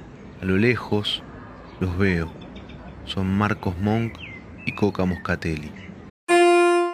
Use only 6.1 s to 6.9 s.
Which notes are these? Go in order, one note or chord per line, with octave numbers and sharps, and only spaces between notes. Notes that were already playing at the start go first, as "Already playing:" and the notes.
F4